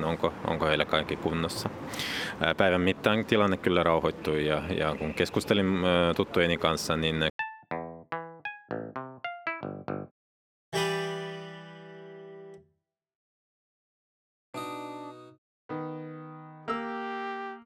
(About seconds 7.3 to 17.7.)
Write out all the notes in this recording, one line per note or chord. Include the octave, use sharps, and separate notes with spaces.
A5
E2
E3
G#5
A1
C3
F5
E4
G1
G1
E3 G3 G4 B4 D5 D#6
B2 D4 D#4 D#5
D#3 B3
A#3 G4 E6